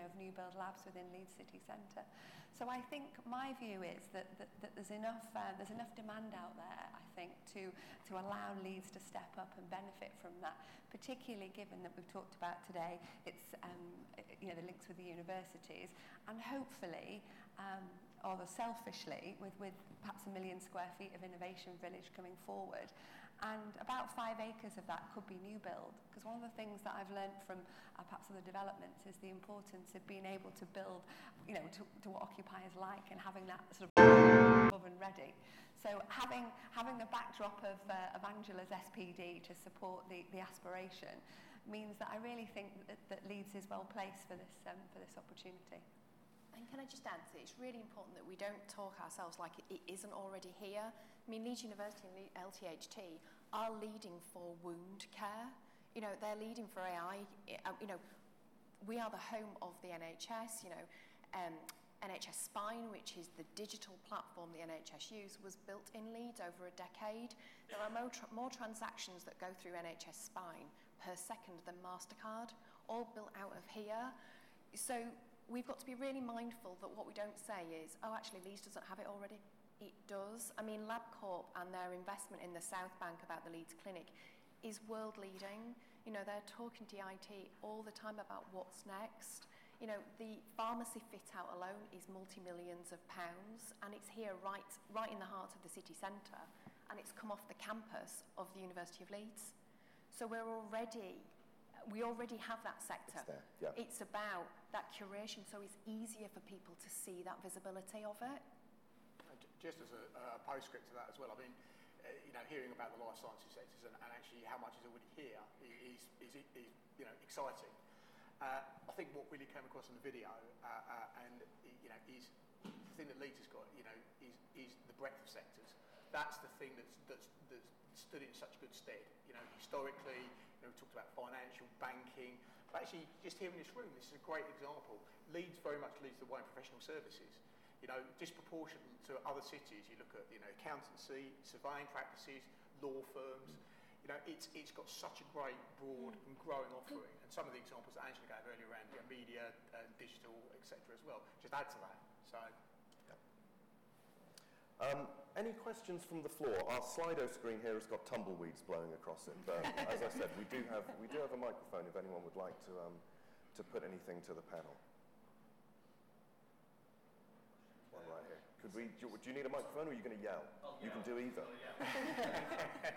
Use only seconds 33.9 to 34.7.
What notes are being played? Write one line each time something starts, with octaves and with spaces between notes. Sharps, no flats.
C2 A#2 A3 A4 C5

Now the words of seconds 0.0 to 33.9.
of new build labs within Leeds City Centre. So I think my view is that, that, that there's, enough, uh, there's enough demand out there, I think, to, to allow Leeds to step up and benefit from that, particularly given that we've talked about today, it's um, you know, the links with the universities, and hopefully, um, or selfishly, with, with perhaps a million square feet of innovation village coming forward, And about five acres of that could be new build. Because one of the things that I've learned from uh, perhaps other developments is the importance of being able to build, you know, to, to what occupiers like and having that sort